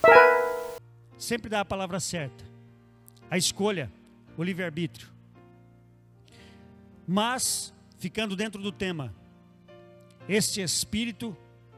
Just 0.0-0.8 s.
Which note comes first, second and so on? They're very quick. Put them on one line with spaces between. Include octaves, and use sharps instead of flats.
E5 A#4 G#5 B4